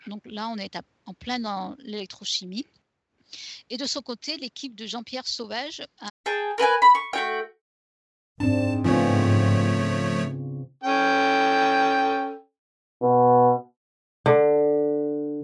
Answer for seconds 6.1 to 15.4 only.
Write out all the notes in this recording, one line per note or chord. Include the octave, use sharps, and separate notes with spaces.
G#4 G5 A5
A#4 B4 G5 G#5
B5
C#6
A3 F#4 G5
G#2 C4 D4 A5
C#3 F3 A3 B3 C4 F4 C#5
C#4 A4 G5
B2
D3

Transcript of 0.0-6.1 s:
Donc là, on est en plein dans l'électrochimie. Et de son côté, l'équipe de Jean-Pierre Sauvage